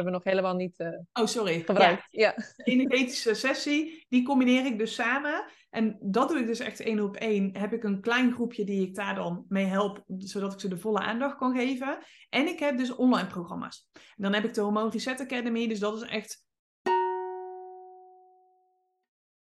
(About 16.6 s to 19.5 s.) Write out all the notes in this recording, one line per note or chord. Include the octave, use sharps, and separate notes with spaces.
F#4 A#5